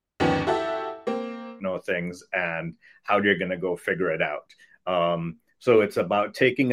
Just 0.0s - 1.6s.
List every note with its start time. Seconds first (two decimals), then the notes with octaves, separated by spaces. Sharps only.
0.20 G1 D#2 D#3 F3 B3 C#4
0.47 E4 F#4 G4 A4 E5
1.07 A#3 C4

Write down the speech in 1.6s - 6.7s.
know things and how they're going to go figure it out. Um, so it's about taking